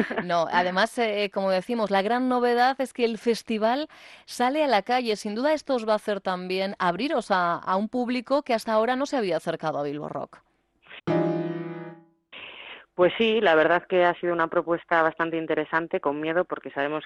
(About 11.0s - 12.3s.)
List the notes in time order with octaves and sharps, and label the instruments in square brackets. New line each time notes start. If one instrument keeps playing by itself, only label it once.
[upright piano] E3 F3 G3 D4 D#4